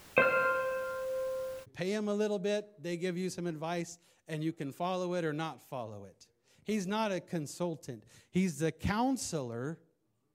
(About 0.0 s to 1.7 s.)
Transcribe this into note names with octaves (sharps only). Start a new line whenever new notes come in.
C5 F6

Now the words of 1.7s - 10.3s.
pay him a little bit, they give you some advice, and you can follow it or not follow it. He's not a consultant, he's the counselor,